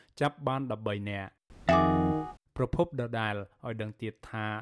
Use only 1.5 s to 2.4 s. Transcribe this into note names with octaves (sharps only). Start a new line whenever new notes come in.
F2 D#3 F#4 G#4 E5 D6